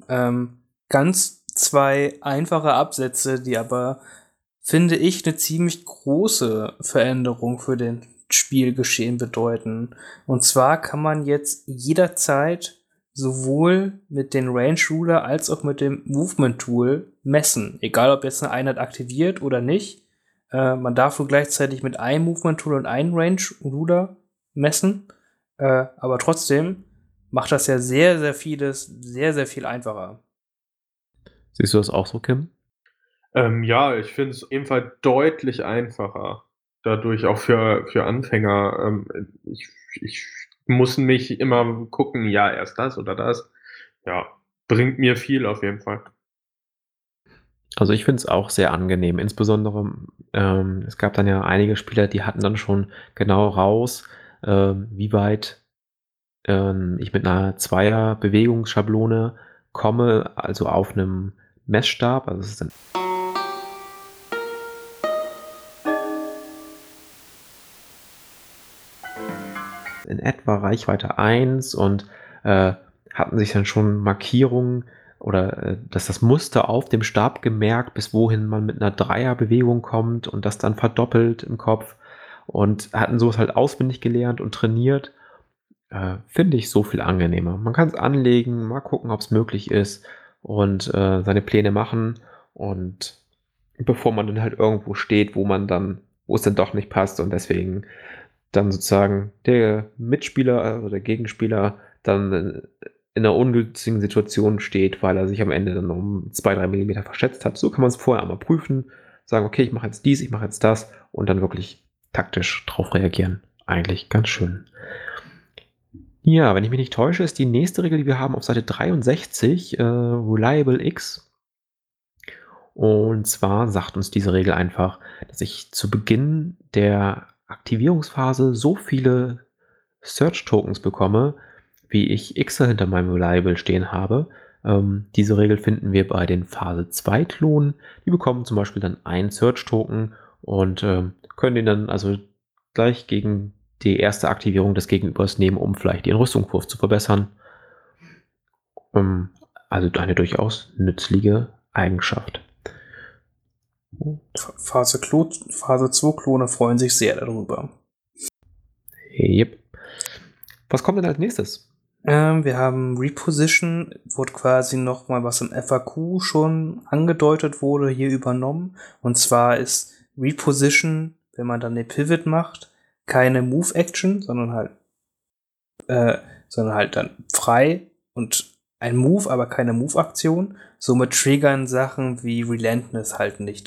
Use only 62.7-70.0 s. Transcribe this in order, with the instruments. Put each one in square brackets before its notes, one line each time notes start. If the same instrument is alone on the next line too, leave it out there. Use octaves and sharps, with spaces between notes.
[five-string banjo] F#3
G4
A#4
D#5
[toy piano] C#4 D#4 G#4 D5 D#5
[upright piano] F#5 F#6 B6
A3 E4 C5
G2
C6 D6 E6 F#6 G#6 C7
F5
F6 A#6 C7 C#7